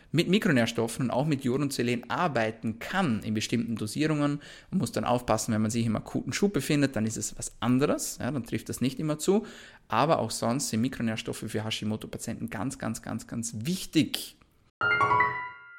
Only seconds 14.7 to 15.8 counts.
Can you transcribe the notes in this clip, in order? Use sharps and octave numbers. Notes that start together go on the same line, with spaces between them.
F6
C7
C#6
B5
B6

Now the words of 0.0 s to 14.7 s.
mit Mikronährstoffen und auch mit Jod und Selen arbeiten kann in bestimmten Dosierungen. Man muss dann aufpassen, wenn man sich im akuten Schub befindet, dann ist es was anderes, ja, dann trifft das nicht immer zu. Aber auch sonst sind Mikronährstoffe für Hashimoto-Patienten ganz, ganz, ganz, ganz wichtig.